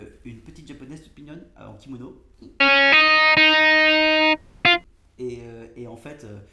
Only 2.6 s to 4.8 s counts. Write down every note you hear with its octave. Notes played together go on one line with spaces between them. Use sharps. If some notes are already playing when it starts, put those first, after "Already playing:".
Already playing: C#4
D#4
D#4
F4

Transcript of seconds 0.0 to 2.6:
une petite japonaise toute mignonne en kimono.